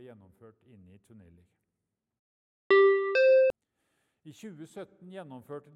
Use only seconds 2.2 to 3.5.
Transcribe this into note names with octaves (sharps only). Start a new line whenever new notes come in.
G4
C5